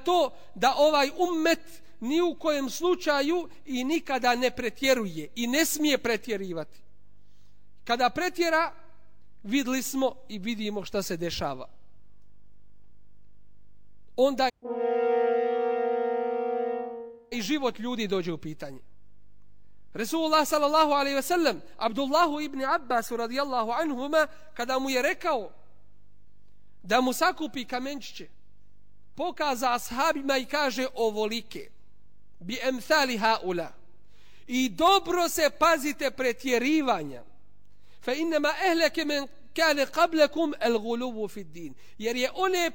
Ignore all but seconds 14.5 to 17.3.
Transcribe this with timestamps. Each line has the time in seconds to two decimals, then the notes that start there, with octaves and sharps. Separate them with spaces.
14.64 A#3 B3 A#4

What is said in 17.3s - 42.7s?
i život ljudi dođe u pitanje. Resulullah sallallahu alaihi ve sellem Abdullahu ibn Abbas radijallahu anhuma kada mu je rekao da mu sakupi kamenčiće pokaza ashabima i kaže ovolike bi emthali haula i dobro se pazite pretjerivanja. Fa innama ehleke men kane qablakum el gulubu fi din jer je one